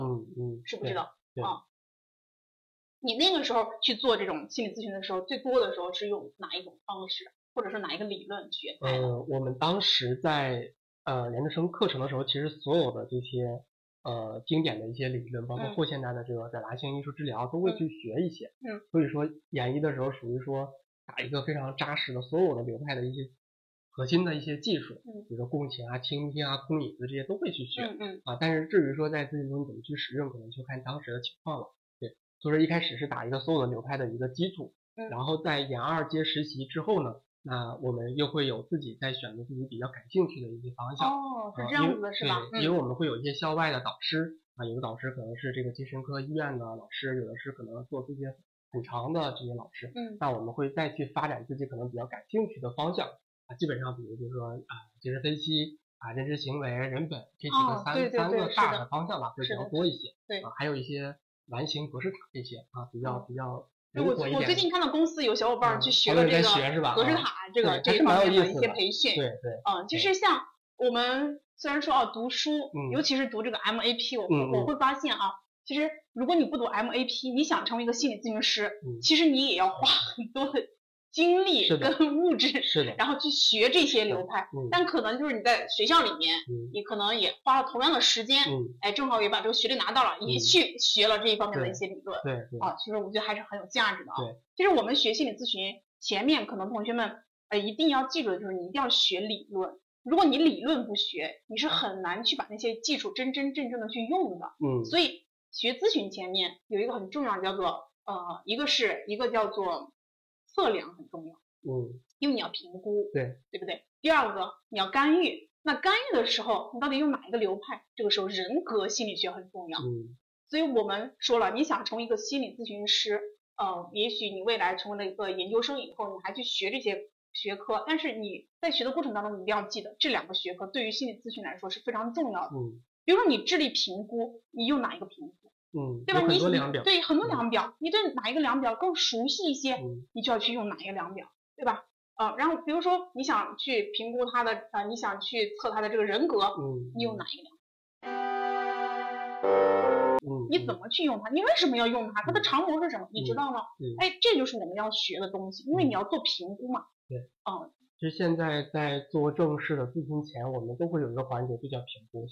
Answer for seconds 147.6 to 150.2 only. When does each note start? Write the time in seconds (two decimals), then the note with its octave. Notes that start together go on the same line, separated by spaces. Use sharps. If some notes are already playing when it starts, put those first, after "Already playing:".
148.03 B3 G4
149.43 G2 A4 A#4
149.82 C3